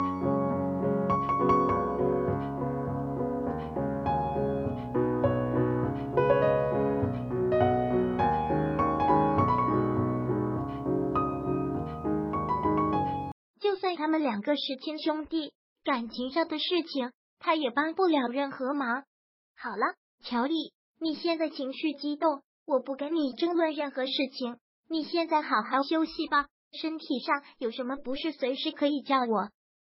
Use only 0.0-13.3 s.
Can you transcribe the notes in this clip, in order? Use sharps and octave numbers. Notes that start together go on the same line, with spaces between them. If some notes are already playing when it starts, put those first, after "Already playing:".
Already playing: F#2 C#6
C#3 G#3 C#4
F#2
C#3 G#3 C#4
C#2 C#6
C#6
C#3 F#3 B3
C#6
C#2 C#6
C#3 F#3 B3
C#2
C#3 B3
C#2
C#3 B3
D#2
C#3 G#3 C#4
D#2 G#5
C#3 G#3 C#4
B1
B2 B3 D#4
B1 C#5
B2 B3 D#4
C#2
C#3 G#3 B4
C#5
C#2 D#5
C#3 G#3
B1
B2
F#3
D#5
B1 F#5
B2 F#3
D#2 G#5
D#3 G#3 C#4
D#2 C#6
G#5
D#3 G#3 C#4 B5
B1 C#6
B5
C#6
B2 G#3 D#4
B1
B2 G#3 D#4
C#2
C#3 F#3 D#4
C#2 D#6
C#3 F#3 D#4
D#2
D#3 G#3 D#4
D#2 C#6
B5
D#3 G#3 D#4 B5
C#6
F#1 G#5